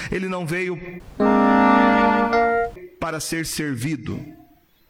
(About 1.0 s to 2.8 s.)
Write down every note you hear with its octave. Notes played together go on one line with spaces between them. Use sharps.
G#3 A#3 C4 D4
A#4 F5